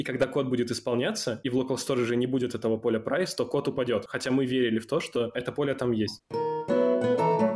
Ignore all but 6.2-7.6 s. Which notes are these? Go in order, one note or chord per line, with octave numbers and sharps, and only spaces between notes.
D#3 A#4
F#3 B3 E4
B3 F#5
D#3 E3 A4 E5 A#5
F#3 A3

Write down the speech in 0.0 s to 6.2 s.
И когда код будет исполняться, и в local storage не будет этого поля price, то код упадет. Хотя мы верили в то, что это поле там есть.